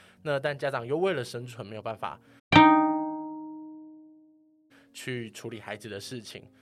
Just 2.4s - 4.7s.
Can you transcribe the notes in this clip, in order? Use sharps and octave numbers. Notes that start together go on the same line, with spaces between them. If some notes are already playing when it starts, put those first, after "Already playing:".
D#4 G5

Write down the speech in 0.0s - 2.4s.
那但家长又为了生存没有办法。